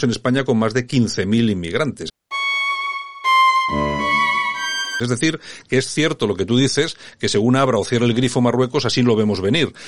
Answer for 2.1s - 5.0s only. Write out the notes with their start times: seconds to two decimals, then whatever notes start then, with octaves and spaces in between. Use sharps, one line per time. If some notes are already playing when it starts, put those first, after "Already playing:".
2.32 C#6
3.24 C6
3.70 D2 B5
4.02 C#6
4.57 G6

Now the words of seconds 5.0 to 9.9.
Es decir, que es cierto lo que tú dices, que según abra o el grifo Marruecos, así lo vemos venir.